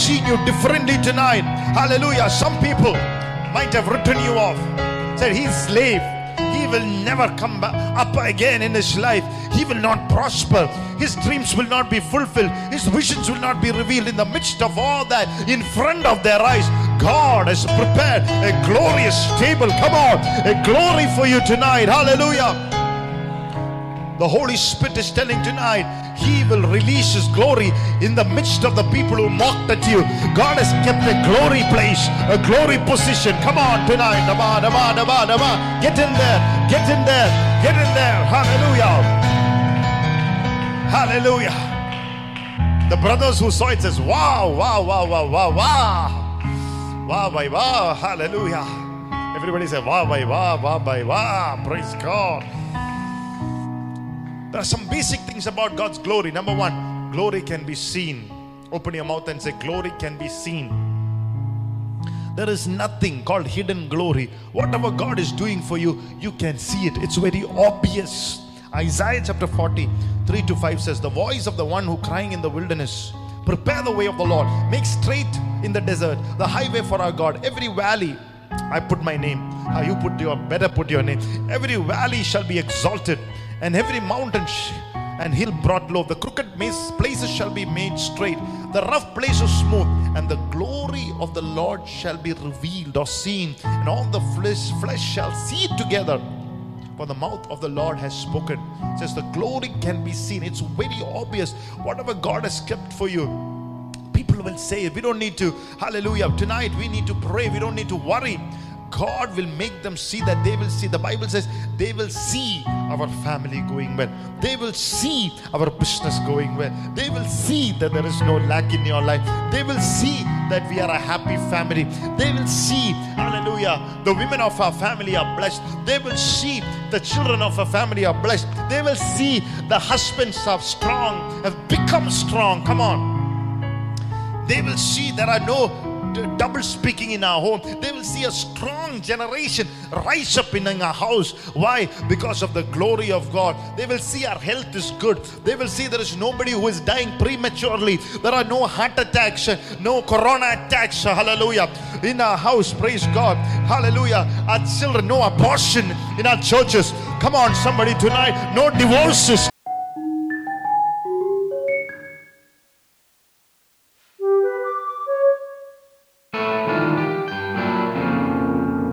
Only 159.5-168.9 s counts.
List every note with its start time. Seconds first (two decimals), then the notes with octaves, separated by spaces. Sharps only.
159.66 F#5
159.96 D#4
160.30 A6
160.47 G5
160.64 G#5
161.05 F#4
161.21 G4
161.51 C#5
161.68 C#7
161.89 G#6
164.20 G4
164.43 B4
164.64 D6
164.85 D6
165.07 C#5
166.34 A3 A4 B4 C#5 E5
166.67 D#3 E3 G#3 D4 F4
166.97 G4
167.28 G2 G5
167.54 A#2 F#3 D4 E4
167.95 F2 A#2 C#3 F3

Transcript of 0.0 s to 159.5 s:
seeing U differently tonight hallelujah some people might have written you off said he's slave he will never come back up again in his life he will not prosper his dreams will not be fulfilled his visions will not be revealed in the midst of all that in front of their eyes god has prepared a glorious table come on a glory for you tonight hallelujah the Holy Spirit is telling tonight, He will release His glory in the midst of the people who mocked at you. God has kept a glory place, a glory position. Come on tonight. Dama, dama, dama, dama. Get in there, get in there, get in there. Hallelujah. Hallelujah. The brothers who saw it says, Wow, wow, wow, wow, wow, wow. Wow, by wow. Hallelujah. Everybody say, Wow, by wow, wow, wow. Praise God. There are some basic things about God's glory. Number one, glory can be seen. Open your mouth and say, Glory can be seen. There is nothing called hidden glory. Whatever God is doing for you, you can see it. It's very obvious. Isaiah chapter 40, 3 to 5 says, The voice of the one who crying in the wilderness, prepare the way of the Lord, make straight in the desert the highway for our God. Every valley, I put my name. How you put your better put your name. Every valley shall be exalted, and every mountain and hill brought low. The crooked places shall be made straight, the rough places smooth, and the glory of the Lord shall be revealed or seen, and all the flesh, flesh shall see it together. For the mouth of the Lord has spoken. It says the glory can be seen. It's very obvious. Whatever God has kept for you, people will say it. We don't need to, hallelujah. Tonight we need to pray. We don't need to worry. God will make them see that they will see. The Bible says they will see our family going well. They will see our business going well. They will see that there is no lack in your life. They will see that we are a happy family. They will see, hallelujah, the women of our family are blessed. They will see the children of our family are blessed. They will see the husbands are strong, have become strong. Come on they will see there are no double speaking in our home. They will see a strong generation rise up in our house. Why? Because of the glory of god. They will see our health is good. They will see there is nobody who is dying prematurely. There are no heart attacks no corona attacks. Hallelujah. In our house praise god. Hallelujah. Our children no abortion in our churches come on somebody tonight. No divorces